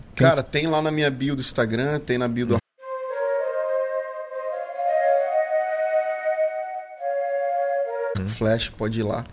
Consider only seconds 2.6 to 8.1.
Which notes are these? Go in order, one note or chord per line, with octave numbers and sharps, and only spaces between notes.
C5
A#4 C#5
C5 D#5
C5 D#5
C#5 F5
C#5 F5
D#5
C#5 F5
D#5 F#5
C#5 F5
A#4 C#5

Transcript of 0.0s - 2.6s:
Cara, tem lá na minha bio do Instagram, tem na bio do Uhum.